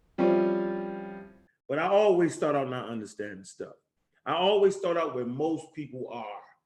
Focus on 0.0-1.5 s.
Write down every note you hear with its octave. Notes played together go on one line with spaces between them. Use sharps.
F3 G3 C4 C#4 E4 F4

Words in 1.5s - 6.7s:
but I always start out not understanding stuff. I always start out where most people are,